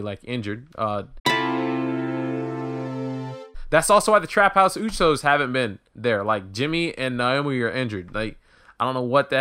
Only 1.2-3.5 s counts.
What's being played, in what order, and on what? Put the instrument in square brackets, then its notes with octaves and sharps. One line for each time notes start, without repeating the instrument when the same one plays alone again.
[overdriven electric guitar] C3 [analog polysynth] C4 A4 [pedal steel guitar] E4 F4 [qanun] A5 B5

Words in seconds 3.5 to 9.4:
that's also why the Trap House Usos haven't been there. Like Jimmy and Naomi are injured. Like I don't know what the